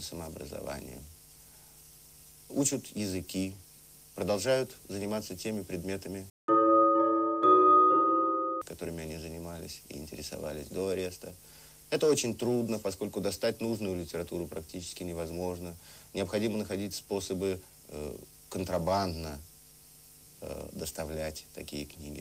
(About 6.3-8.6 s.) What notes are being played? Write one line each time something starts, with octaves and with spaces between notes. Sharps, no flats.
E4 A4 C#5 D#6
E4 A4 D5
D#4 F#4 B4 D5 D#6
E4 G4 C5